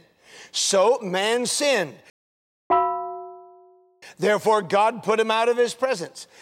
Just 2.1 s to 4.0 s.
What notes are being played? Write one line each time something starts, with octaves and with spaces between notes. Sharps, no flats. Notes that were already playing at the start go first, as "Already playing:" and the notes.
F#4 F5 B5 E6